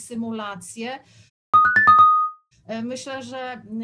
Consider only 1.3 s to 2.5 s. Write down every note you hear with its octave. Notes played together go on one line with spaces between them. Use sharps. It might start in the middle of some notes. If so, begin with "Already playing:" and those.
D#6
F#6
A6
D#6
D#6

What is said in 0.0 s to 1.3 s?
symulację.